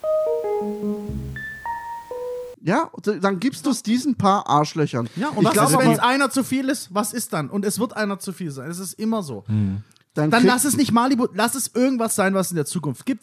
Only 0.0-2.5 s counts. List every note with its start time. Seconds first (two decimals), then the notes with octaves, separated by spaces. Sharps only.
0.04 D#5
0.27 A#4
0.44 G#4
0.61 G#3
0.83 G#3
1.09 C2
1.36 A6
1.66 A#5
2.11 B4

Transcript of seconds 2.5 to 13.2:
Ja, dann gibst du es diesen paar Arschlöchern. Ja, und ich was glaube, ist, wenn es einer zu viel ist? Was ist dann? Und es wird einer zu viel sein. Es ist immer so. dann, Dann krieg- lass es nicht Malibu, lass es irgendwas sein, was in der Zukunft gibt,